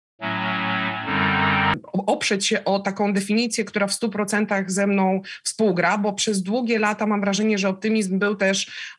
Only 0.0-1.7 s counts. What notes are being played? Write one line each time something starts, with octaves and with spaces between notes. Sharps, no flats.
A2 F#3 A3 C#4
F#2 D3 G3 C4 D#4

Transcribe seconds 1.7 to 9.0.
oprzeć się o taką definicję, która w 100% ze mną współgra, bo przez długie lata mam wrażenie, że optymizm był też